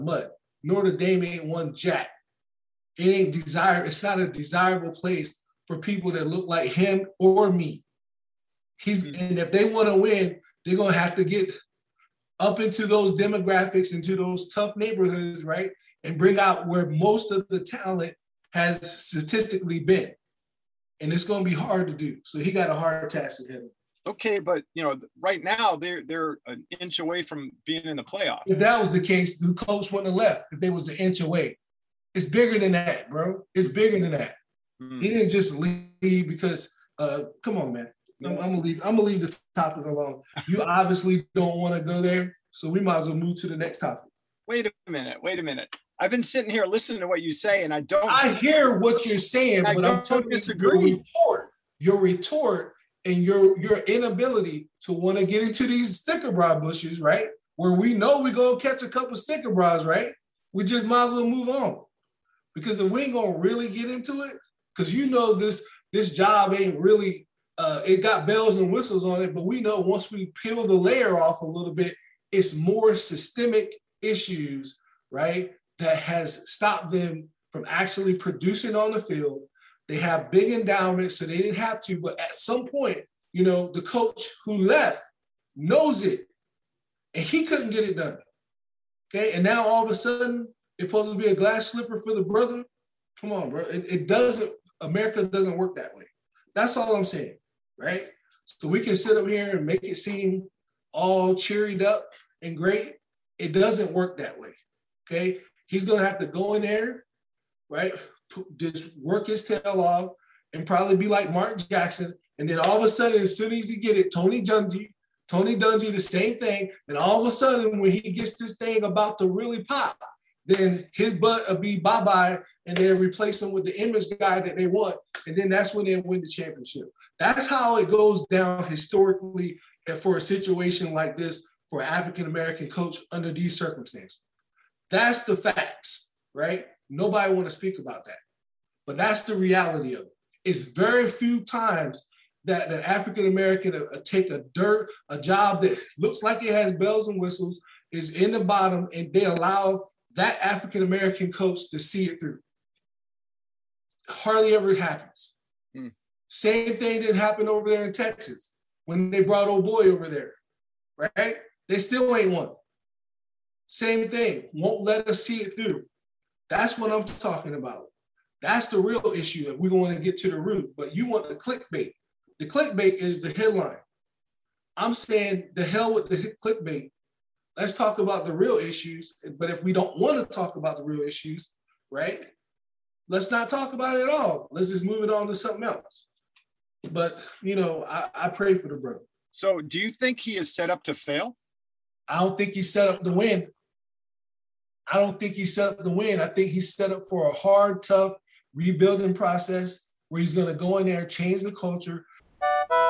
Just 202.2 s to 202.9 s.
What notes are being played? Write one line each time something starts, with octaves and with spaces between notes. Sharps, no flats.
D5 F#5
B4 E5